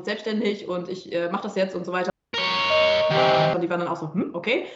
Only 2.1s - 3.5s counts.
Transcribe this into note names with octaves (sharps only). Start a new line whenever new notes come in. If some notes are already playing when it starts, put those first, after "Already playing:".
A#4 C#5
D#5
D#3 E3 C4 G4 D#5